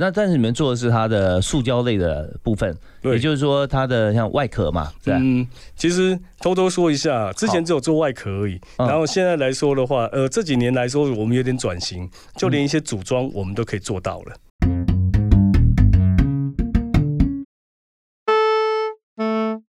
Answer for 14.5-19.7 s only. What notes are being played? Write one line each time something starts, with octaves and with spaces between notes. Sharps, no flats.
F2
F#2
G#2
G2
D#1
G1
F#2
C#3
A#3
A#3
D3
C#4
A4
A3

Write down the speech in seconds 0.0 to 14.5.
那但是你们做的是它的塑胶类的部分，也就是说它的像外壳嘛，是吧？嗯，其实偷偷说一下，之前只有做外壳而已，然后现在来说的话，呃，这几年来说我们有点转型，就连一些组装我们都可以做到了。